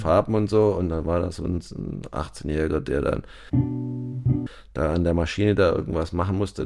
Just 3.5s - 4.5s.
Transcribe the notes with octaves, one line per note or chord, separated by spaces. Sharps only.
B2 B3 D4
B2 B3 D4